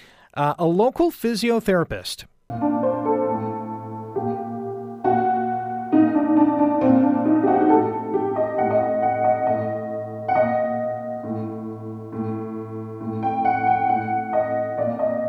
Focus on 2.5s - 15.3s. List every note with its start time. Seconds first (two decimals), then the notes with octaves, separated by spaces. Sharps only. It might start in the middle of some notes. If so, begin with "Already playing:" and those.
Already playing: A#2
2.61 D4
2.83 C5
3.05 A4
3.27 A2
4.15 A#2 G4
5.04 A#2 F#4
5.92 A#2 D#4
6.15 D4
6.37 D4
6.59 D4
6.81 A#2 C4
7.03 D4
7.25 D#4
7.43 G4
7.47 F#4
7.60 G4
7.69 A2 A4
8.14 G4
8.36 D#5
8.57 A2 F#5
8.70 D#5
8.80 F#5
9.02 F#5
9.24 D#5
9.46 A2 D#5
10.28 F#5
10.35 A#2 D#5
11.23 A2
12.12 A2
13.01 A2
13.23 G5
13.45 F#5
13.67 G5
13.89 A2 F#5
14.33 D#5
14.77 A#2 D5
14.99 D#5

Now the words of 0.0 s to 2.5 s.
Uh, a local physiotherapist